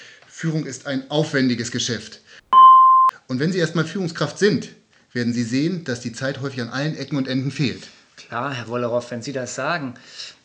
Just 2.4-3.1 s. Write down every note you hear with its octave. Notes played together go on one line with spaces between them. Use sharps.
C6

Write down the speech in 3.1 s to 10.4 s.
Und wenn Sie erstmal Führungskraft sind, werden Sie sehen, dass die Zeit häufig an allen Ecken und Enden fehlt. Klar, Herr Wollerow, wenn Sie das sagen.